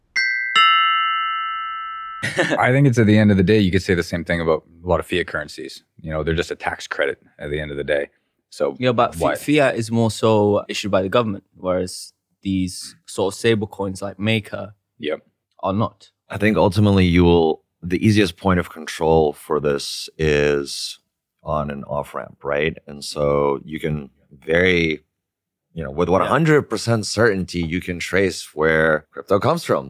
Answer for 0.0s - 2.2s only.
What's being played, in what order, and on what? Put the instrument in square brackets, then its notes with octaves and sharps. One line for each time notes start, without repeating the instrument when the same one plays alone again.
[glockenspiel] G6 B6 C7
E6 A6 C7 F7 F#7